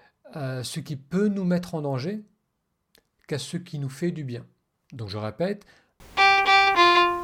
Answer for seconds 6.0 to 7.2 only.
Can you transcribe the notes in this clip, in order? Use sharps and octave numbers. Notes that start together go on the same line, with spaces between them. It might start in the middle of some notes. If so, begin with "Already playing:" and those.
G4
G4
F4